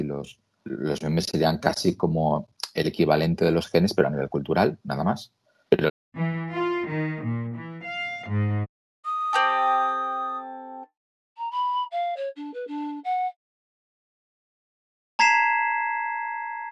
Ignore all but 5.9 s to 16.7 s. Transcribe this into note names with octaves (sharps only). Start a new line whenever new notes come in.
E3
F4
D#3
A#2
E3
F5
G#2
D#6
C4 G4 A4
A#5
B5
F5
C#5
D4
B4
D4
F#5
A5 A#5 G#6 B6 C7 E7